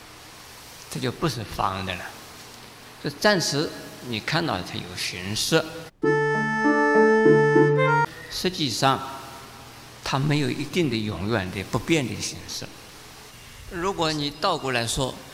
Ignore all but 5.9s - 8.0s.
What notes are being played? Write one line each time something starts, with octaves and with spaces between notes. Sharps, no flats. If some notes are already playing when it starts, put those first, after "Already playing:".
D3 A4
A3
D4
A3
D3
D3
C5
A#4